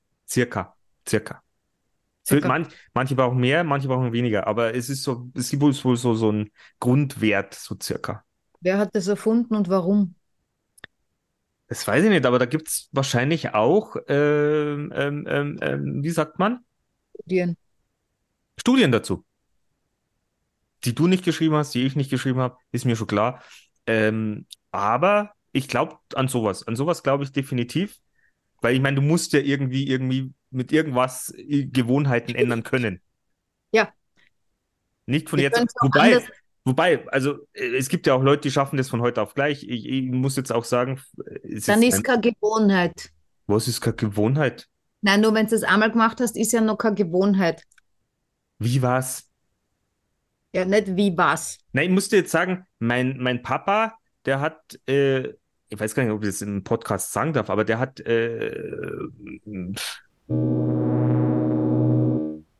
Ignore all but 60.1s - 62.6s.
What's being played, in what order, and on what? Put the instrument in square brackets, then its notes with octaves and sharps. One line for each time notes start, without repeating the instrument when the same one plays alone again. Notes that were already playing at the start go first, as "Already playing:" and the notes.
[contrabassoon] D#2 [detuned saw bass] B2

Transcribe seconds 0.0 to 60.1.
Circa. Circa. Circa. Manch, manche brauchen mehr, manche brauchen weniger, aber es ist so, es gibt wohl so, so, so ein Grundwert, so circa. Wer hat das erfunden und warum? Das weiß ich nicht, aber da gibt es wahrscheinlich auch, ähm, ähm, ähm, ähm, wie sagt man, Studien. Studien dazu. Die du nicht geschrieben hast, die ich nicht geschrieben habe, ist mir schon klar. Ähm, aber ich glaube an sowas. An sowas glaube ich definitiv. Weil ich meine, du musst ja irgendwie, irgendwie mit irgendwas äh, Gewohnheiten ändern können. Ja. Nicht von Wir jetzt. Wobei, wobei, also äh, es gibt ja auch Leute, die schaffen das von heute auf gleich. Ich, ich muss jetzt auch sagen, es Dann ist ist ein, keine Gewohnheit. was ist keine Gewohnheit? Nein, nur wenn du es einmal gemacht hast, ist ja noch keine Gewohnheit. Wie war's? Ja, nicht wie was. Nein, ich musste jetzt sagen, mein, mein Papa, der hat, äh, ich weiß gar nicht, ob ich das im Podcast sagen darf, aber der hat äh,